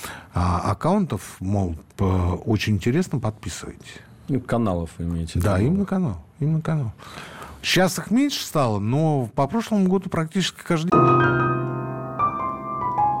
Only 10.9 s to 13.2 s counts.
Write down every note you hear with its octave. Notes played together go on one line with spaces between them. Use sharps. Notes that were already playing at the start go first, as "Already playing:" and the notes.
C3 D#3 B3 F4 D#6
D#6
G6
F6
D#6
D6
C6
B5
G#5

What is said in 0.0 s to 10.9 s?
а, аккаунтов, мол, очень интересно, подписывайтесь. Ну, каналов имеете. Да, именно канал. Именно канал. Сейчас их меньше стало, но по прошлому году практически каждый